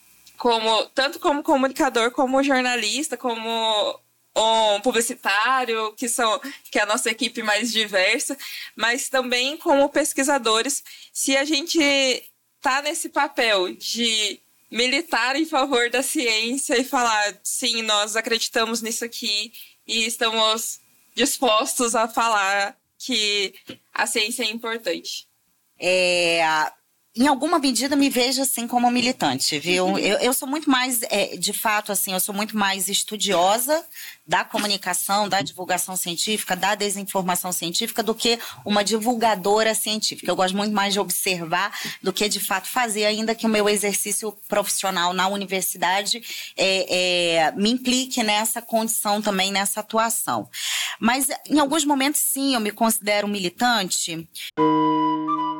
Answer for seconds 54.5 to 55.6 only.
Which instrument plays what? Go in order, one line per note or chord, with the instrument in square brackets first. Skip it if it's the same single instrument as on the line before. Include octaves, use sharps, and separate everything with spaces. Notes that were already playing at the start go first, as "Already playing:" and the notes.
[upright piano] D#3 [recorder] B5
[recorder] D6
B5